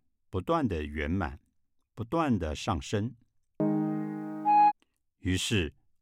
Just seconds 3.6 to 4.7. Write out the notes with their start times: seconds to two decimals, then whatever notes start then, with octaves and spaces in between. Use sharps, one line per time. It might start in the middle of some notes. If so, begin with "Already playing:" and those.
Already playing: D#3 G#3 D#4
4.46 G#5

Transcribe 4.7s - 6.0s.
于是